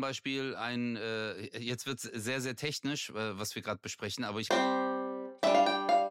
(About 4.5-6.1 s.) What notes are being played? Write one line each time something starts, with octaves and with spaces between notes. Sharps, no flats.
G3 C4 C5
G3 D4 E5
F5
G5
F5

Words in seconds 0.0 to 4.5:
Beispiel ein, äh, jetzt wird's sehr, sehr technisch, äh, was wir gerade besprechen, aber ich